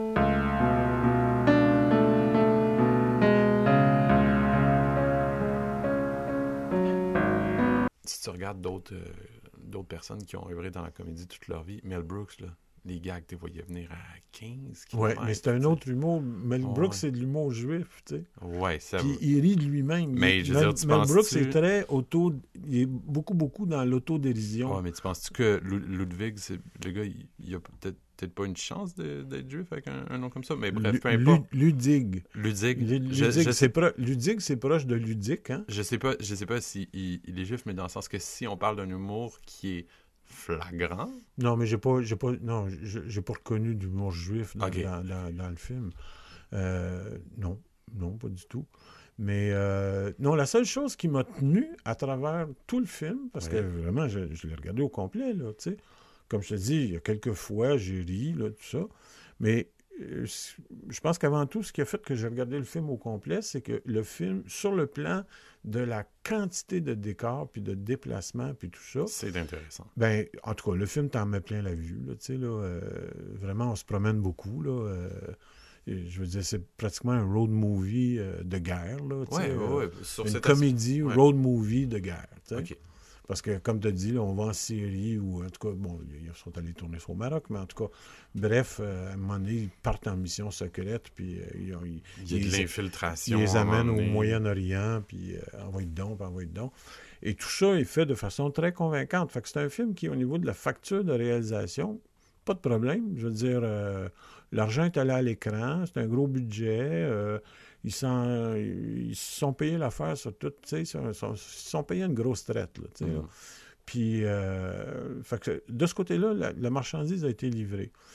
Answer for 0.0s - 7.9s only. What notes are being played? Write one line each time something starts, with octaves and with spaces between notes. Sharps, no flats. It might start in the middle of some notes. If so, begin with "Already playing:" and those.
Already playing: A3
C#2
B2
B2
D4
A3
A3
B2
G#3
C#3
C#2
C#3
C#4
G#3
C#4
C#4
F#3
G#1
B3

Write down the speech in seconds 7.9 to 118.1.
si tu regardes d'autres euh, d'autres personnes qui ont œuvré dans la comédie toute leur vie, Mel Brooks, là, les gags, tu les voyais venir à 15 Oui, kilomètres, mais c'est un tu autre humour. Mel Ouais. Brooks, c'est de l'humour juif, tu sais. Ouais, ça Puis il rit de lui-même. Mais, je veux Mel, dire, tu Mel Brooks est très auto... Il est beaucoup, beaucoup dans l'autodérision. Ouais, mais tu penses-tu que Lu- Ludwig, le gars, il, il a peut-être peut-être pas une chance d'être juif avec un, un nom comme ça? Mais bref, peu importe. Lu- Ludig. Ludig, Ludig, je, c'est pro- proche de Ludic, hein? je sais pas, je sais pas si il, il est juif, mais dans le sens que si on parle d'un humour qui est flagrant, Non, mais j'ai pas, j'ai pas, non, j'ai pas reconnu d'humour juif dans, Ok. dans, dans- dans le film. Euh, non, non, pas du tout. Mais euh, non, la seule chose qui m'a tenu à travers tout le film, parce que vraiment, je, je l'ai regardé au complet, là, tu sais. Comme je te dis, il y a quelques fois, j'ai ri, là, tout ça. Mais je pense qu'avant tout, ce qui a fait que j'ai regardé le film au complet, c'est que le film, sur le plan de la quantité de décors, puis de déplacements, puis tout ça, c'est intéressant. ben, en tout cas, le film t'en met plein la vue. Là, là, euh, vraiment, on se promène beaucoup. Là, euh, je veux dire, c'est pratiquement un road movie euh, de guerre. Là, Ouais, ouais, euh, ouais. Sur une comédie road movie de guerre. tu sais. Ok. Parce que, comme tu as dit, là, on va en Syrie ou en tout cas, bon, ils sont allés tourner sur au Maroc, mais en tout cas, bref, euh, à un moment donné, ils partent en mission secrète, puis euh, ils, ont- ils- Il y a de ils- l'infiltration. ils les amènent au. Moyen-Orient, puis euh, envoie donc, puis envoie. Et tout ça est fait de façon très convaincante. Fait que c'est un film qui, au niveau de la facture de réalisation, pas de problème. Je veux dire, euh, l'argent est allé à l'écran, c'est un gros budget. Ils, s'en- ils sont payés l'affaire sur tout, tu sais, ils sont, sont- sont payés une grosse traite, là, tu sais, là. Mhm. Puis, euh, fait que de ce côté-là, la, la marchandise a été livrée.